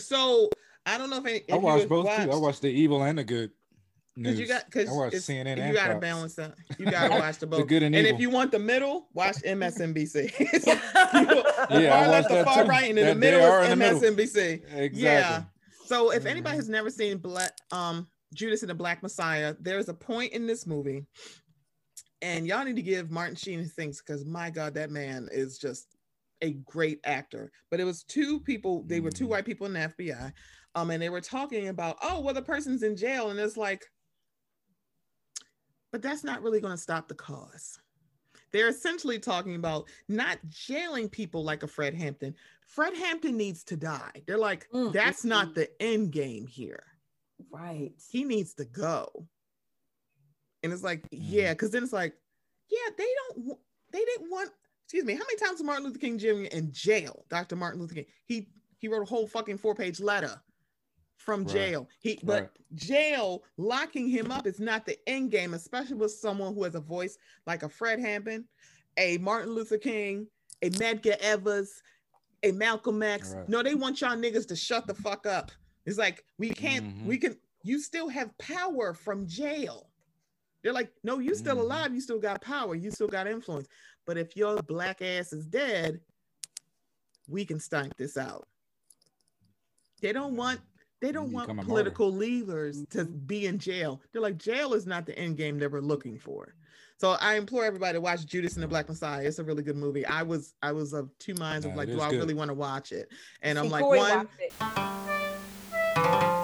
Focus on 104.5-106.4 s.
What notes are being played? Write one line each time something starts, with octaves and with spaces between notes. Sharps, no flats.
A3
G3
D5
E5
E3
F3
G3
F3